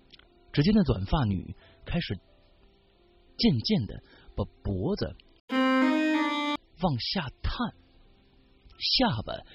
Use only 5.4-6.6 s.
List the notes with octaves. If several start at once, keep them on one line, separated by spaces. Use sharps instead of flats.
C4
D#4
D4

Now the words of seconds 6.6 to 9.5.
往下探，下巴